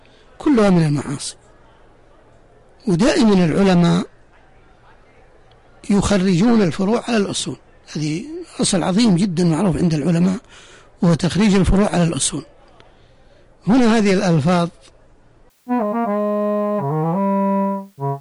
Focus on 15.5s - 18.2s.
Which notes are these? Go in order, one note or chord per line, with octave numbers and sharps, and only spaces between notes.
B3
G#3
A#3
G#3
C#3
D#3
E3
G3
C#3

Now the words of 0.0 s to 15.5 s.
كلها من المعاصي. ودائما العلماء يخرجون الفروع على الأصول. هذه أصل عظيم جدا معروف عند العلماء وهو تخريج الفروع على الأصول. هنا هذه الألفاظ